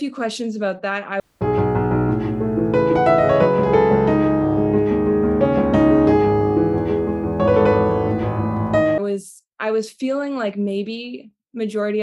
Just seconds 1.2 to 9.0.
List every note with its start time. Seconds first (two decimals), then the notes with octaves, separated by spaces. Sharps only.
1.41 B1 G#4
1.58 B1
1.75 B1
1.91 B1
2.08 A2
2.24 A2
2.40 A3
2.57 E3
2.74 C#3 B4
2.91 E3 F#5
3.06 E3 E5
3.18 D#5
3.24 C#3
3.29 C#5
3.40 F#3 B4
3.58 C#2
3.63 G#4
3.73 C#3 A4
3.91 C#2
4.07 G#3 D#4
4.24 G#3
4.41 G#1
4.57 G#3
4.73 G#3
4.90 D#2
5.07 G#3
5.23 D#2
5.40 C#3 C#4
5.57 C#2
5.73 C#2 D#4
5.90 G#3
6.06 G#1 G#4
6.24 G#1
6.41 G#1
6.57 E3
6.73 E2
6.89 G#3
7.07 G#3
7.23 E2
7.39 G#1 C#5
7.48 B4
7.56 G#1 A4
7.65 B4
7.72 G#1
7.90 G#1
8.07 A2
8.22 A1
8.39 A1
8.56 A1
8.73 D#3 D#5